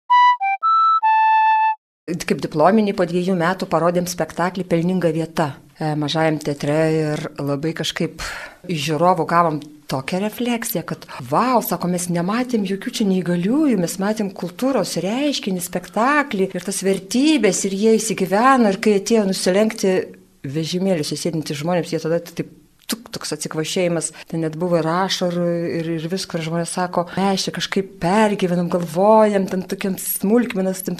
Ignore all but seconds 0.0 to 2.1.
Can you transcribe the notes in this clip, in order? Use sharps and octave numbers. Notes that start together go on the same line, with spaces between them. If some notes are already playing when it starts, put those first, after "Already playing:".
B5
G5
E6
A5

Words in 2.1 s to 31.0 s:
kaip diplominį po dviejų metų parodėm spektaklį Pelninga vieta e, mažajam teatre ir labai kažkaip žiūrovų gavom tokią refleksiją, kad, wow, sako, mes nematėm jokių čia neįgaliųjų, mes matėm kultūros reiškinį, spektaklį ir tas vertybės ir jie įsigyveno ir kai atėjo nusilenkti vežimėliuose sėdinti žmonėms, jie tada taip tuk, toks atsikvašėjimas, ten net buvo ir ašarų ir, ir visko, ir žmonės sako, mes čia kažkaip pergyvenam, galvojam, ten tokiam smulkmenas, tam